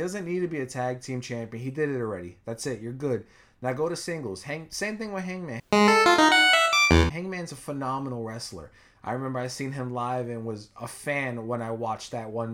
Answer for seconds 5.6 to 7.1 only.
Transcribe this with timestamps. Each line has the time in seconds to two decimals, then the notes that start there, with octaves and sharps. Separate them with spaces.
5.73 G#3
5.88 A4
6.06 F4
6.18 D#4
6.32 F#5
6.53 E5
6.73 D6
6.91 E2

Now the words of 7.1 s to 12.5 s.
Hangman's a phenomenal wrestler. I remember I seen him live and was a fan when I watched that one